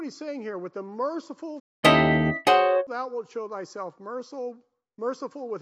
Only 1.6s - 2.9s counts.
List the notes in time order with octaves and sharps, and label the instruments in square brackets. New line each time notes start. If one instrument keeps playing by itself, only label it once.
[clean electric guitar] D#2 G4 A4 [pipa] C#4 E4 D#5 [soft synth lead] B6
[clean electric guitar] F#4 C5 [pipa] G#4 F#5 [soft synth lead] C#5